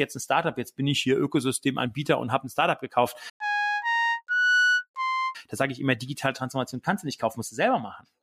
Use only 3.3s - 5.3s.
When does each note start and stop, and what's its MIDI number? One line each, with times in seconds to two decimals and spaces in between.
3.42 3.78 80
3.84 4.15 82
4.31 4.78 90
4.98 5.29 84